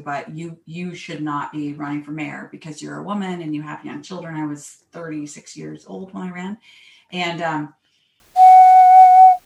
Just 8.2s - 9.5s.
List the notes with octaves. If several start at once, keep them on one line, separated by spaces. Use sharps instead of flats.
F#5